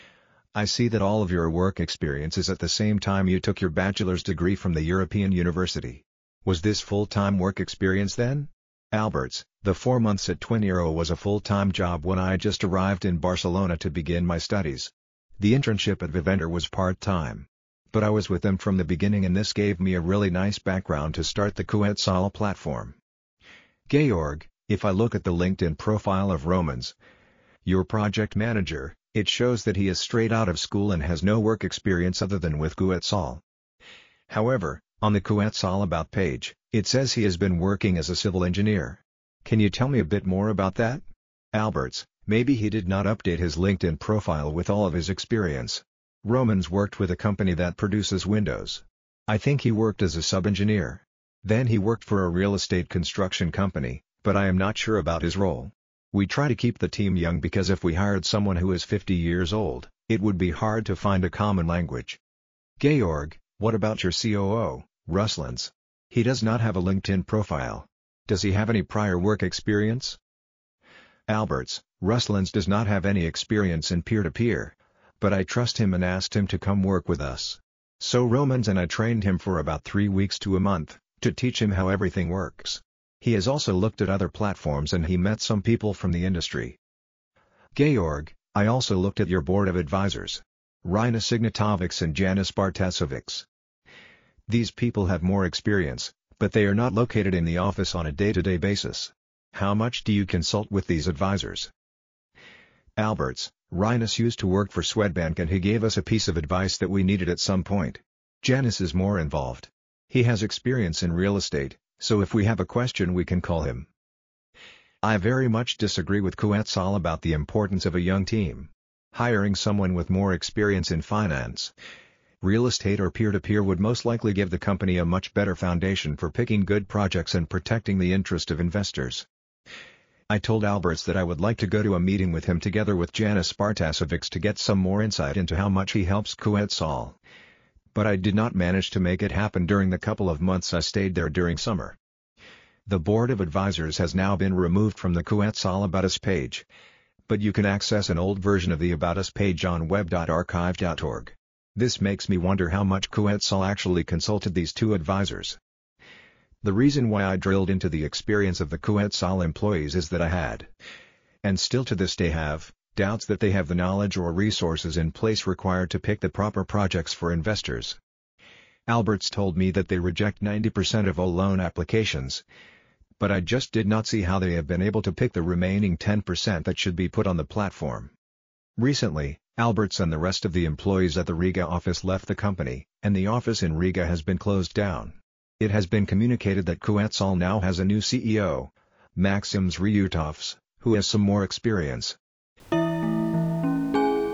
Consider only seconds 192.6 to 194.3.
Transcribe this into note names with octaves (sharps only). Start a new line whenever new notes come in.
E3 E4 E5
A3
E3
C#4
C#4 G#4 G#5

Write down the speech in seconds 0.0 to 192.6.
I see that all of your work experience is at the same time you took your bachelor's degree from the European University. Was this full-time work experience then? Alberts, the four months at TwinAero was a full-time job when I just arrived in Barcelona to begin my studies. The internship at Viventor was part-time but I was with them from the beginning and this gave me a really nice background to start the Kuetzal platform. Georg, if I look at the LinkedIn profile of Romans, your project manager, it shows that he is straight out of school and has no work experience other than with Kuetzal. However, on the Kuetzal About page, it says he has been working as a civil engineer. Can you tell me a bit more about that? Alberts, maybe he did not update his LinkedIn profile with all of his experience. Romans worked with a company that produces windows. I think he worked as a sub-engineer. Then he worked for a real estate construction company, but I am not sure about his role. We try to keep the team young because if we hired someone who is 50 years old, it would be hard to find a common language. Georg, what about your COO, Ruslands? He does not have a LinkedIn profile. Does he have any prior work experience? Alberts, Ruslands does not have any experience in peer-to-peer, but I trust him and asked him to come work with us. So Romans and I trained him for about three weeks to a month, to teach him how everything works. He has also looked at other platforms and he met some people from the industry. Georg, I also looked at your board of advisors. Rina Signatovics and Janis Bartasovics. These people have more experience, but they are not located in the office on a day-to-day -day basis. How much do you consult with these advisors? Alberts, Rinus used to work for Swedbank and he gave us a piece of advice that we needed at some point. Janis is more involved. He has experience in real estate, so if we have a question we can call him. I very much disagree with Kuetzal about the importance of a young team. Hiring someone with more experience in finance, real estate or peer-to-peer -peer would most likely give the company a much better foundation for picking good projects and protecting the interest of investors. I told Alberts that I would like to go to a meeting with him together with Janis Bartasovics to get some more insight into how much he helps Kuetzal. But I did not manage to make it happen during the couple of months I stayed there during summer. The board of advisors has now been removed from the Kuetzal About Us page. But you can access an old version of the About Us page on web.archive.org. This makes me wonder how much Kuetzal actually consulted these two advisors. The reason why I drilled into the experience of the Kuetzal employees is that I had, and still to this day have, doubts that they have the knowledge or resources in place required to pick the proper projects for investors. Alberts told me that they reject 90% of all loan applications. But I just did not see how they have been able to pick the remaining 10% that should be put on the platform. Recently, Alberts and the rest of the employees at the Riga office left the company, and the office in Riga has been closed down. It has been communicated that Kuetzal now has a new CEO, Maxims Ryutovs, who has some more experience.